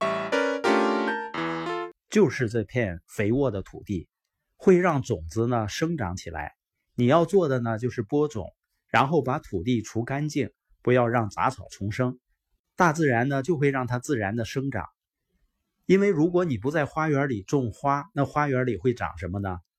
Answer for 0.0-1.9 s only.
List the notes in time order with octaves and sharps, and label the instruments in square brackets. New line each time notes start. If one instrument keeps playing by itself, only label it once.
[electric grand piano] A1 G3 E5 C#6
C#4 A#4 B4 D5
A3 C#4 D4 F4 G4 A#4
A#4 A5 G6
E2 E3
F4 A4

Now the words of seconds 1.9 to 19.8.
就是这片肥沃的土地，会让种子呢生长起来。你要做的呢，就是播种，然后把土地除干净，不要让杂草丛生。大自然呢，就会让它自然的生长。因为如果你不在花园里种花，那花园里会长什么呢？